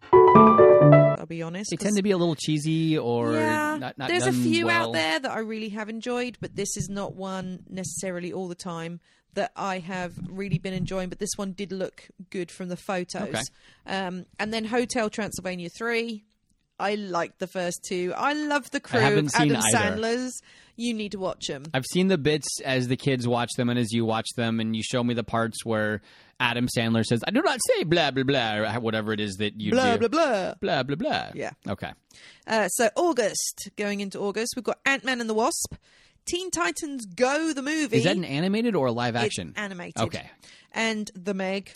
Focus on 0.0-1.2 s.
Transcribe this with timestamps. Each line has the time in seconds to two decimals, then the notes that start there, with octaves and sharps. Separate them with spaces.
0.13 F#4 A4 B5
0.28 B5
0.35 A3 D6
0.47 D6
0.58 F#4 A4 D5
0.70 D5
0.81 D3 D5
0.92 E5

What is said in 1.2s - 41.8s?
I'll be honest. They tend to be a little cheesy or yeah, not, not there's a few well. out there that I really have enjoyed, but this is not one necessarily all the time that I have really been enjoying. But this one did look good from the photos. Okay. Um, and then Hotel Transylvania three. I liked the first two. I love the crew. haven't seen Adam either. Sandler's. You need to watch them. I've seen the bits as the kids watch them and as you watch them, and you show me the parts where Adam Sandler says, "I do not say blah blah blah," whatever it is that you Blah do. blah blah. blah blah blah. Yeah. Okay. Uh, so August, going into August, we've got Ant Man and the Wasp, Teen Titans Go the movie. Is that an animated or a live It's action? animated. Okay. And The Meg.